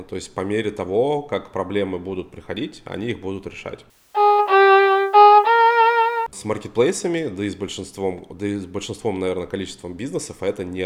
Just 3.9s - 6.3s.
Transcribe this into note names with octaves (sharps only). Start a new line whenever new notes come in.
G#4
G4
G#4
A#4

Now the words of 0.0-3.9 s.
То есть по мере того, как проблемы будут приходить, они их будут решать.